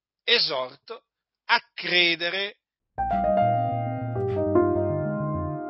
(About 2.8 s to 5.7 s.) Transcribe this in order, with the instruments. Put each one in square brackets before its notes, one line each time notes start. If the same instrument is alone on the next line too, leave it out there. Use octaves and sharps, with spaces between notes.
[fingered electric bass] A#1 [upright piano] G5
[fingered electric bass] G3 [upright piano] F5
[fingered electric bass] G3 [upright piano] D#5
[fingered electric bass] A#2 [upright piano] F5
[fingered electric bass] C4
A#2
C4
A#2
[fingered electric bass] G2 [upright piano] G4
[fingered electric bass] G2
[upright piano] D#4
[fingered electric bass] G2
[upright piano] F4
[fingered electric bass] G2
[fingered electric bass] G2 [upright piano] D#4
[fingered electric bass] D3
G#3
D3
F2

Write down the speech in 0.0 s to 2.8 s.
esorto a credere